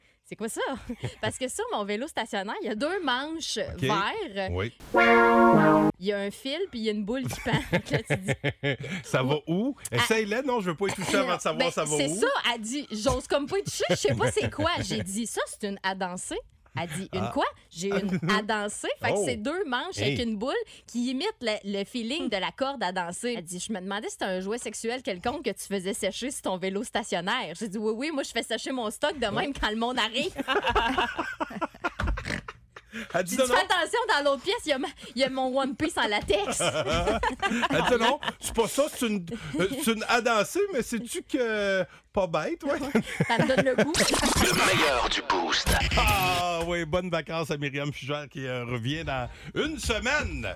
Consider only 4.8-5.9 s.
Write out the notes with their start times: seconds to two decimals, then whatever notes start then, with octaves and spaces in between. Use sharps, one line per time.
4.94 A#3 F4 A#4 C#5 F5
5.53 D#3 G#3 D#4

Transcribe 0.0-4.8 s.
C'est quoi ça? Parce que sur mon vélo stationnaire, il y a deux manches OK. verts. Oui.